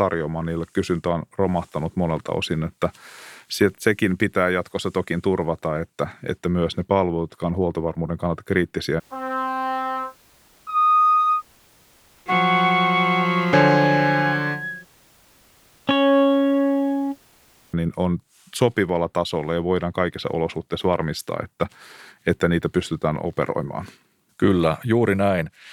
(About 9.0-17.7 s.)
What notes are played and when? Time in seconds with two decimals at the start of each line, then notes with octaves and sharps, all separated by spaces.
9.13 C4
10.68 D#6
12.28 F3 F#3 F#5 C#6
13.53 D3 C5 C#5 G#5 G#6
15.89 C#4 C#5